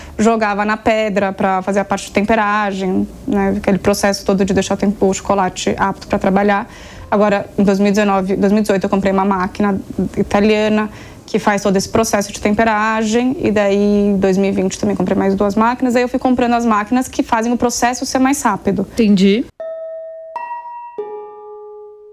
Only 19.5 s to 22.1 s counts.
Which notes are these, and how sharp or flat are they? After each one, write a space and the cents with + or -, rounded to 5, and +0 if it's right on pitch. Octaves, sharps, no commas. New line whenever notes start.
E5 -30
A#5 +40
G#4 +20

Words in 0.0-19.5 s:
jogava na pedra para fazer a parte de temperagem, né, aquele processo todo de deixar o chocolate apto para trabalhar. Agora, em 2019, 2018, eu comprei uma máquina italiana que faz todo esse processo de temperagem. E daí, em 2020, também comprei mais duas máquinas. Aí eu fui comprando as máquinas que fazem o processo ser mais rápido. Entendi.